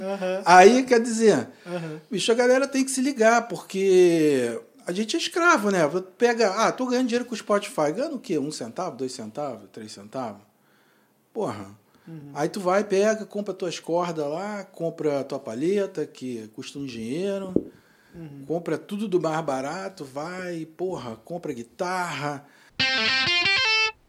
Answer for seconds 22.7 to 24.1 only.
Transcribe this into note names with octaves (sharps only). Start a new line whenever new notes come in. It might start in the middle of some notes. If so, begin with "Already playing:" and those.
C4
A3
C4
F4
G4
C5
A4